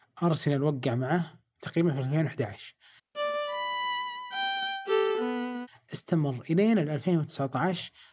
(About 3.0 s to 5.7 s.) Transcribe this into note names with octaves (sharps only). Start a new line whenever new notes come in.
D5
B5
G5
G4 A4
B3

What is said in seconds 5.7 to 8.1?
استمر إلين 2019